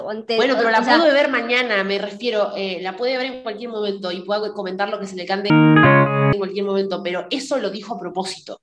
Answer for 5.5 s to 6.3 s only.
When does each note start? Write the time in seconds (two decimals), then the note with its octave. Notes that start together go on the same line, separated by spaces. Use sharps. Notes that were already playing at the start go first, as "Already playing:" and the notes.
Already playing: D#3 A#3 D#4 A#4
5.76 G#4
5.83 C#3 G#3 C#4 F4
6.06 G#4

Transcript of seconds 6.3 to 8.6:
en cualquier momento, pero eso lo dijo a propósito.